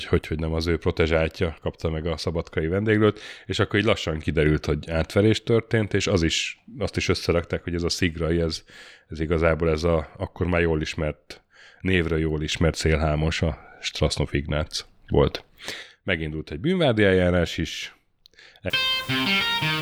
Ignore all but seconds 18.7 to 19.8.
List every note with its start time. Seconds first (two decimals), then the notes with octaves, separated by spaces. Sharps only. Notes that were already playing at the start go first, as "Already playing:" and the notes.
18.74 C5
19.09 C3
19.26 G3
19.41 A#4
19.62 D#3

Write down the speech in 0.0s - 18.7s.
hogy, hogy nem az ő protezsátja kapta meg a szabadkai vendéglőt, és akkor így lassan kiderült, hogy átverés történt, és az is, azt is összerakták, hogy ez a szigrai, ez, ez igazából ez a akkor már jól ismert, névre jól ismert szélhámos, a Strasznov Ignác volt. Megindult egy bűnvádi eljárás is,